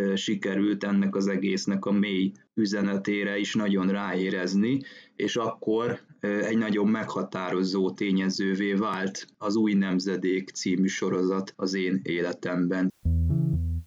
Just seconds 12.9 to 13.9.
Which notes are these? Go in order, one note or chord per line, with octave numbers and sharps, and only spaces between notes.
E2
C#3 E3
E2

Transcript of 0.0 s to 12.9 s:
sikerült ennek az egésznek a mély üzenetére is nagyon ráérezni, és akkor egy nagyon meghatározó tényezővé vált az Új Nemzedék című sorozat az én életemben